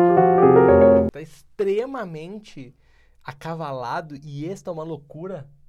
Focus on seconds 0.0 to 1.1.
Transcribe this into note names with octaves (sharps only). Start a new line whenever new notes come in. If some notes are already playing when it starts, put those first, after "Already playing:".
Already playing: F3 F4
G4
F3 F#4
G4
C3 G#4
A#4
F1 C#5
C#5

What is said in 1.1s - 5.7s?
está extremamente acavalado e esta é uma loucura?